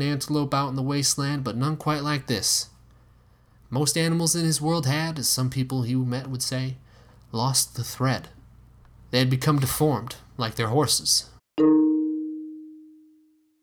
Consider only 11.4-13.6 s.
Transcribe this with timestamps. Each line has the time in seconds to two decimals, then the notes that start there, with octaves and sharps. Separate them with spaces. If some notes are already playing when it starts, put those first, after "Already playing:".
11.58 D#4 A4 A#4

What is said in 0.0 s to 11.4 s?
antelope out in the wasteland, but none quite like this. Most animals in his world had, as some people he met would say, lost the thread. They had become deformed, like their horses,